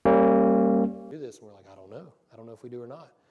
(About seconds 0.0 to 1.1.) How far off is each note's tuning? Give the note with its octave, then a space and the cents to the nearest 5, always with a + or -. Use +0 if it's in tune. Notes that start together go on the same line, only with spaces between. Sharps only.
G3 +0 A#3 -25 C#4 -35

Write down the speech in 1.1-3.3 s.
do this? And we're like, I don't know. I don't know if we do or not.